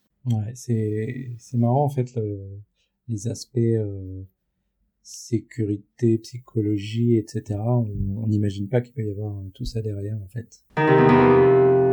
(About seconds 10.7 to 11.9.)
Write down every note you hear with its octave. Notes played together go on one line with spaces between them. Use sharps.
D#3
C3
E2
E2
F2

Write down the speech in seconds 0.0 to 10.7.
Ouais, c'est marrant en fait le, les aspects sécurité, psychologie, etc. On n'imagine pas qu'il peut y avoir tout ça derrière, en fait.